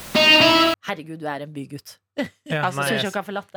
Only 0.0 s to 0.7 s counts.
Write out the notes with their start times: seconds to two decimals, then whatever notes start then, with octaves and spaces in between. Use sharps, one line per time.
0.15 D#4
0.41 E4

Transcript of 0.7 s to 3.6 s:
Herregud, du er en bygutt. Ja, Altså, nei, Sushi og caffè latte?